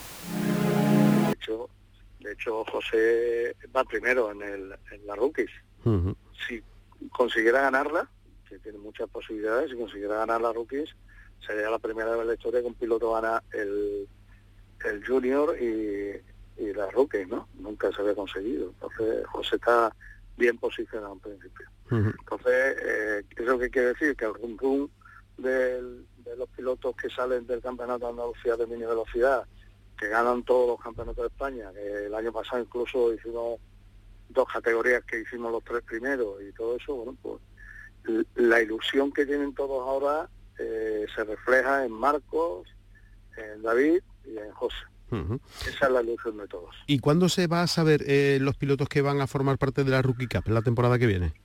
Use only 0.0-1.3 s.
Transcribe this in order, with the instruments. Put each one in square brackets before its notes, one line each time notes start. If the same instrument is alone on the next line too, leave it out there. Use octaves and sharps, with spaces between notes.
[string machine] D3 F3 G#3
G#3 B3 E4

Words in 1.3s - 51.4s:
hecho, de hecho José va primero en, el, en la rookies. Si consiguiera ganarla, que tiene muchas posibilidades, si consiguiera ganar la rookies, sería la primera vez en la historia que un piloto gana el, el junior y, y la rookies, ¿no? Nunca se había conseguido. Entonces José está bien posicionado en principio. Entonces, eh, ¿eso qué quiere decir? Que el rum rum de los pilotos que salen del campeonato de Andalucía de mini velocidad, que ganan todos los campeonatos de España, que el año pasado incluso hicimos dos categorías que hicimos los tres primeros y todo eso, bueno, pues la ilusión que tienen todos ahora eh, se refleja en Marcos, en David y en José. Esa es la ilusión de todos. ¿Y cuándo se va a saber eh, los pilotos que van a formar parte de la Rookie Cup la temporada que viene?